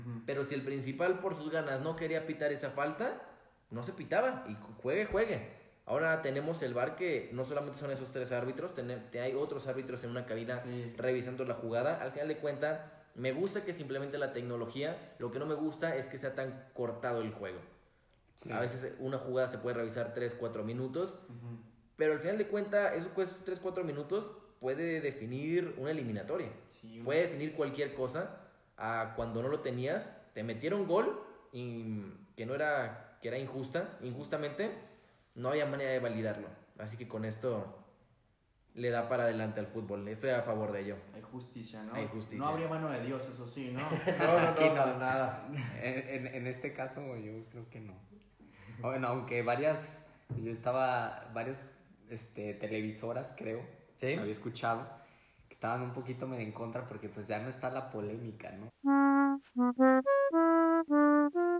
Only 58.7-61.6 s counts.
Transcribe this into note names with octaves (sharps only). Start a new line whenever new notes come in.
C#4
B3
C4
C#5
E4
D4
F4